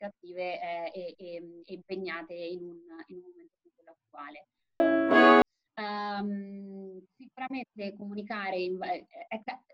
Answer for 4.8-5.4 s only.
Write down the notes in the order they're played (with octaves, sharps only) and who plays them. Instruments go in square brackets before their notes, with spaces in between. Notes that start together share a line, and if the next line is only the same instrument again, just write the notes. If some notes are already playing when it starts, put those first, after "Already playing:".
Already playing: [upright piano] C#4 E4
[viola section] B3 G#4 C#5 [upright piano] E4